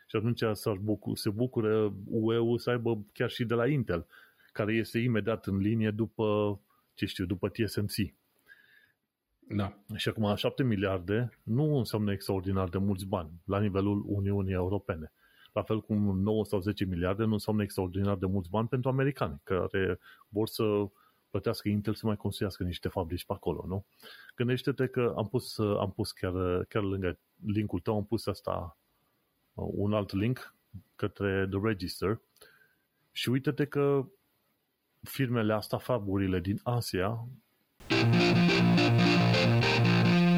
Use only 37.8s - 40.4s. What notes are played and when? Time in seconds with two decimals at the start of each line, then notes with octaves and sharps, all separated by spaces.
37.91 A#2 E4 G4
38.13 F3
38.20 D4 F4
38.35 F3
38.48 E4 G4
38.55 A#2
38.77 A#2 D4 F4
38.98 F3
39.05 D4 F4
39.20 A#2
39.34 A4 C5
39.41 A#2
39.62 A#2 G4 A#4
39.84 F3
40.05 F3